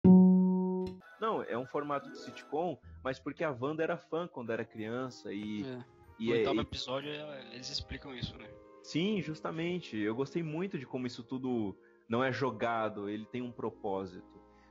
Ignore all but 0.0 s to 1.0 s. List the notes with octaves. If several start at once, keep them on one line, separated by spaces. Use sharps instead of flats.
F#3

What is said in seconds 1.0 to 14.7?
Não, é um formato de sitcom, mas porque a Wanda era fã quando era criança e É. E no é- oitavo e- episódio é- eles explicam isso, né? Sim, justamente. Eu gostei muito de como isso tudo não é jogado, ele tem um propósito.